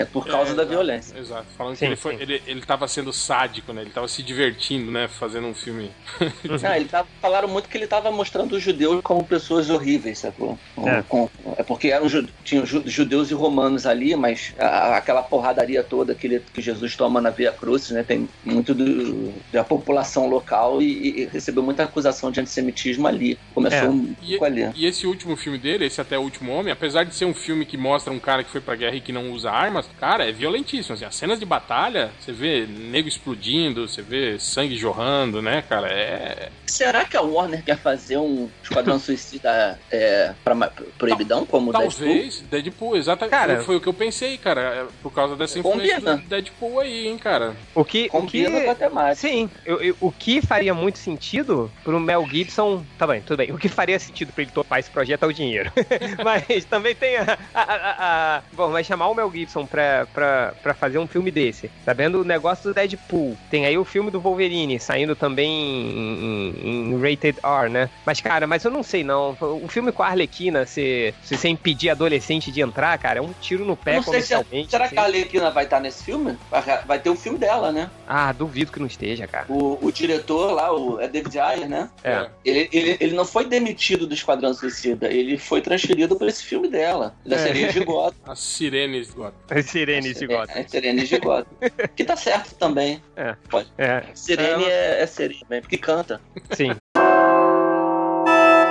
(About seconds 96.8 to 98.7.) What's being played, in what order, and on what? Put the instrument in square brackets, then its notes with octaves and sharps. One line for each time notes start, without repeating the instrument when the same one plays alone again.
[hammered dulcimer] E3 F#3 C5
[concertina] E4 A5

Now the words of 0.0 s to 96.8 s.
Por causa é, da exato, violência. Exato. Falando sim, que ele, foi, ele, ele tava sendo sádico, né? Ele tava se divertindo, né? Fazendo um filme. Não, ele tava, falaram muito que ele tava mostrando os judeus como pessoas horríveis, sacou? É, com, é porque eram, tinham judeus e romanos ali, mas a, aquela porradaria toda que, ele, que Jesus toma na Via Cruz, né? Tem muito do, da população local e, e, recebeu muita acusação de antissemitismo ali. Começou é. um pouco ali. E esse último filme dele, esse Até o Último Homem, apesar de ser um filme que mostra um cara que foi pra guerra e que não usa armas, cara, é violentíssimo. Assim, as cenas de batalha, você vê nego explodindo, você vê sangue jorrando, né, cara? É. Será que a Warner quer fazer um Esquadrão Suicida é, pra, proibidão, como Talvez, Deadpool? Deadpool, exatamente. Cara, foi o que eu pensei, cara, é, por causa dessa influência combina. do Deadpool aí, hein, cara. O que. Combina o que, com a Sim, eu, eu, o que faria muito sentido pro Mel Gibson. Tá bem, tudo bem. O que faria sentido pra ele topar esse projeto é o dinheiro. mas também tem a, a, a, a. Bom, vai chamar o Mel Gibson pra, pra, pra fazer um filme desse. Sabendo tá o negócio do Deadpool. Tem aí o filme do Wolverine saindo também em, em, em Rated R, né? Mas, cara, mas eu não sei não. O filme com a Arlequina, se, se você impedir adolescente de entrar, cara, é um tiro no pé comercialmente. Se, será assim. que a Arlequina vai estar nesse filme? Vai ter o um filme dela, né? Ah, duvido que não esteja, cara. O, o diretor lá, o, é David Ayer, né? É. Ele, ele, ele não foi demitido do Esquadrão Suicida, ele foi transferido para esse filme dela, da é. Sirene de Gotham. As Sirenes de Gotham. As Sirenes de Gotham. As Sirenes de Gotham. Que tá certo também. É. Pode. É. Sirene é, é Sirene, porque canta. Sim.